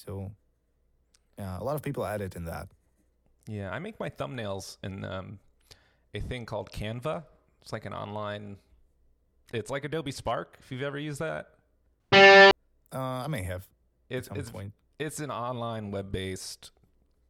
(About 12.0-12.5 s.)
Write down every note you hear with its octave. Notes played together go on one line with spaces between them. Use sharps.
G3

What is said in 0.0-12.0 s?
So, yeah, a lot of people edit in that. Yeah, I make my thumbnails in um, a thing called Canva. It's like an online. It's like Adobe Spark. If you've ever used that,